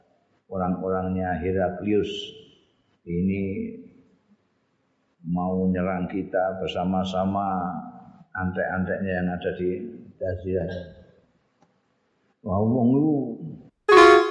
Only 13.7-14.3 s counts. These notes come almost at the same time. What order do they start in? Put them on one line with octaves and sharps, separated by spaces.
G#4 F#4 F4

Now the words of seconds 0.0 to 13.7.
orang-orangnya Heraklius ini mau nyerang kita bersama-sama antek-anteknya yang ada di Jazirah. Wah, wong itu